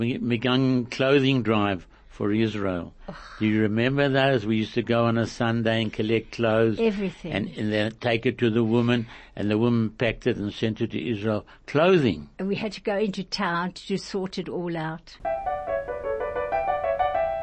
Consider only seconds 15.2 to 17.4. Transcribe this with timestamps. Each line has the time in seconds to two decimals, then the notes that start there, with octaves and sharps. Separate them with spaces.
15.25 E5 G5
15.46 D5 F#5
15.67 C#5 E5
15.88 B4 D5
16.04 A4 C#5
16.20 B4 D5
16.35 B4 D5
16.52 E5 G5
16.67 D5 F#5
16.84 C#5 E5
16.99 D5 F#5
17.15 E5 G5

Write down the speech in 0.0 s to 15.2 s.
began clothing drive for Israel. Do you remember those? We used to go on a Sunday and collect clothes. Everything. And, and then take it to the woman, and the woman packed it and sent it to Israel. Clothing. And we had to go into town to sort it all out.